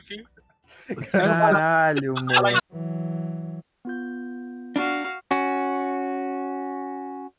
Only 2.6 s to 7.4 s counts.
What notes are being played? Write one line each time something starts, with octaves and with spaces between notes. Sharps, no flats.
E3 F#3
B3 F4 G6
D4 F#4 F5
C#4 F#4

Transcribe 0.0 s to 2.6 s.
Que... Caralho, mano.